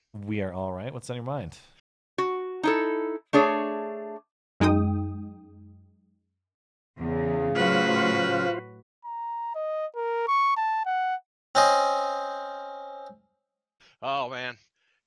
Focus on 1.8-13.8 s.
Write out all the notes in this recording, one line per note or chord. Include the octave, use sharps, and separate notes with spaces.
F#4
D#4 E4 A4
A3 D4 G#4 C#5
F#2 G#3 D#4 G5 D#6
E2 C#3
A2 F#3 F4 F#4 B4 C5 F5
A#5
D#5
A#4
C#6
A5
F#5
C4 C#4 C5 D#5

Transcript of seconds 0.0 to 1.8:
We are all right. What's on your mind?